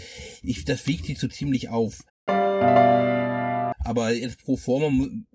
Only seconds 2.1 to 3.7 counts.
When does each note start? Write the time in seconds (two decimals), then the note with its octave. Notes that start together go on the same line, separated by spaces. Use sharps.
2.28 G3 D5 F5
2.61 B2 F5
2.68 E5
2.76 D5 F5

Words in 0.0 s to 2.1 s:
ich, das wiegt sich so ziemlich auf.